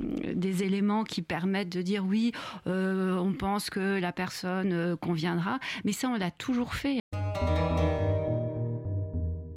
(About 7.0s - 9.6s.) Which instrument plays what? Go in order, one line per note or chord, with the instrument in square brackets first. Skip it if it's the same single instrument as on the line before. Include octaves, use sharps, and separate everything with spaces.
[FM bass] G2 [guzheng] G#3
[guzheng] G3
[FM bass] E2
[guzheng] D#3
E3
[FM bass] E2
[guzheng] D#3
[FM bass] G2
A#2
A#2
G2
E2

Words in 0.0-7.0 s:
des éléments qui permettent de dire oui, euh, on pense que la personne euh, conviendra, mais ça on l'a toujours fait.